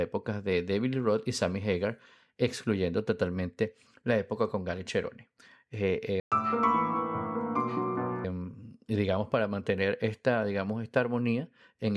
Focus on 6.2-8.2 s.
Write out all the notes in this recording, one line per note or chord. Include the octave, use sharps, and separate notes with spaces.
A2 D6 E6
A#3
B5 C#6
E3
E3
A2
A#3
B2 C6 D6
F#3
B2